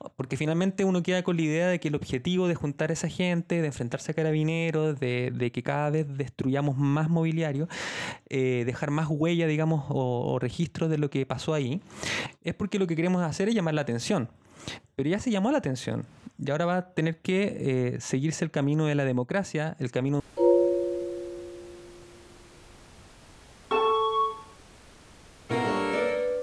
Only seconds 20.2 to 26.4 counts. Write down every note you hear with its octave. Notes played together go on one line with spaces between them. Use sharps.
E4 F4 B4 C#5 A#5
A4 A5 C#6
B2 A#3 E4 A4 A#4 F5
G3 D4 C#5
B4 D5